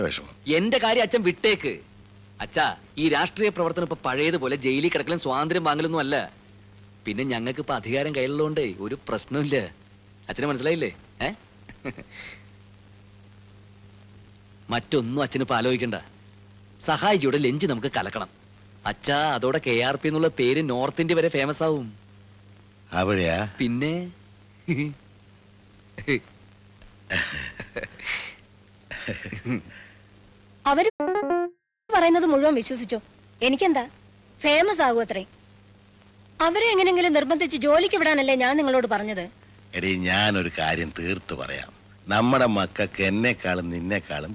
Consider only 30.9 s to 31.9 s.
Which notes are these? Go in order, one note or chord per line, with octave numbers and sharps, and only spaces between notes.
D4
F#4
G#4
C#4
F4